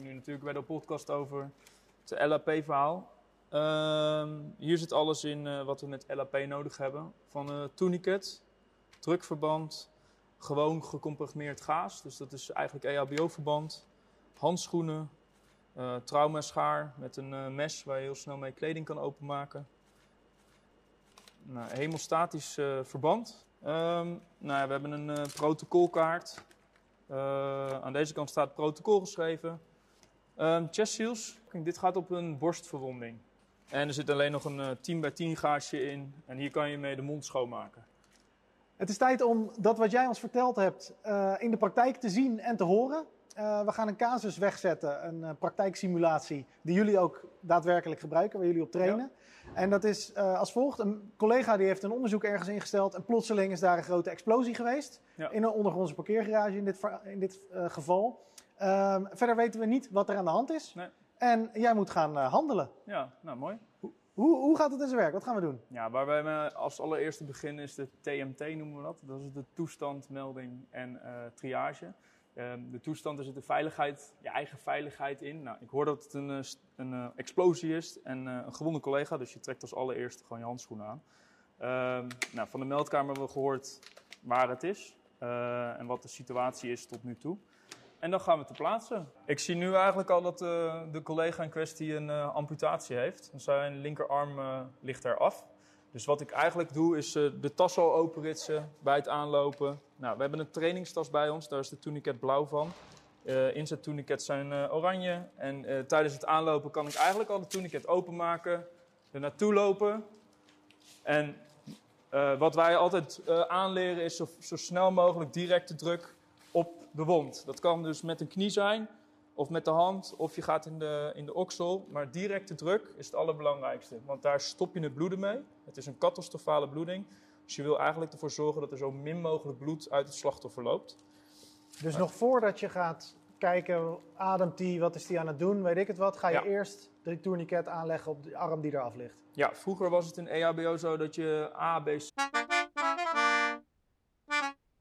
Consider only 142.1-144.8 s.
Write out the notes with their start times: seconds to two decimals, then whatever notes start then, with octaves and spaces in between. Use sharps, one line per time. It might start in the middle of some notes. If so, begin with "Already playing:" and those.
142.18 C#4
142.34 A#3 D4
142.50 D4 F4
142.77 D4
142.81 C#4 E4
142.97 F4
143.05 E4
143.14 A#3 D4
144.30 D4
144.41 C#4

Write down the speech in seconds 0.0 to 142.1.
nu natuurlijk bij de podcast over. Het LAP-verhaal. Ehm, hier zit alles in eh, wat we met LAP nodig hebben. Van eh tourniquet, drukverband, gewoon gecomprimeerd gaas. Dus dat is eigenlijk EHBO-verband. Handschoenen, eh traumaschaar met een mes waar je heel snel mee kleding kan openmaken. Nou, hemostatisch verband. Ehm, nou, ja, we hebben een protocolkaart. Aan deze kant staat protocol geschreven. Ehm chest seals. Dit gaat op een borstverwonding. En er zit alleen nog een eh, 10 bij 10 gaasje in. En hier kan je mee de mond schoonmaken. Het is tijd om dat wat jij ons verteld hebt eh, in de praktijk te zien en te horen. Eh, we gaan een casus wegzetten, een eh, praktijksimulatie, die jullie ook daadwerkelijk gebruiken, waar jullie op trainen. En dat is eh, als volgt. Een collega die heeft een onderzoek ergens ingesteld en plotseling is daar een grote explosie geweest. Ja. In een ondergrondse parkeergarage in dit, in dit eh, geval. Ehm, verder weten we niet wat er aan de hand is. Nee. En jij moet gaan eh, handelen. Ja, nou mooi. Hoe, hoe gaat het in zijn werk? Wat gaan we doen? Ja, waar wij als allereerste beginnen is de TMT noemen we dat. Dat is de toestand, melding en eh, triage. Ehm, de toestand, er zit de veiligheid, je eigen veiligheid in. Nou, ik hoor dat het een, eh, een explosie is en een gewonde collega, dus je trekt als allereerste gewoon je handschoenen aan. Ehm, nou, van de meldkamer hebben we gehoord waar het is en wat de situatie is tot nu toe. En dan gaan we te plaatsen. Ik zie nu eigenlijk al dat eh, de collega in kwestie een eh, amputatie heeft. Zijn linkerarm eh, ligt eraf. Dus wat ik eigenlijk doe is de tas al openritsen bij het aanlopen. Nou, we hebben een trainingstas bij ons, daar is de tourniquet blauw van. Inzet zijn oranje. En tijdens het aanlopen kan ik eigenlijk al de tourniquet openmaken, er naartoe lopen. En wat wij altijd aanleren is zo, zo snel mogelijk directe druk op de wond. Dat kan dus met een knie zijn, of met de hand, of je gaat in de, in de oksel. Maar directe druk is het allerbelangrijkste, want daar stop je het bloeden mee. Het is een catastrofale bloeding. Dus je wil eigenlijk ervoor zorgen dat er zo min mogelijk bloed uit het slachtoffer loopt. Dus nog voordat je gaat kijken, ademt die, wat is die aan het doen, weet ik het wat, ga je Ja. eerst de tourniquet aanleggen op de arm die eraf ligt. Ja, vroeger was het in EHBO zo dat je A, B, C